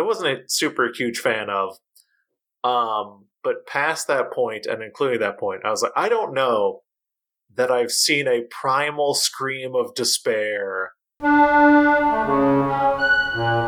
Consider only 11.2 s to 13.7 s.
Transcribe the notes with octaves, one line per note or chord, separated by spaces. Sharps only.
D4
A3
C#3
C#4
F#6
A#2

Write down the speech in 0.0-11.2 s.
I wasn't a super huge fan of. Um but past that point and including that point I was like I don't know that I've seen a primal scream of despair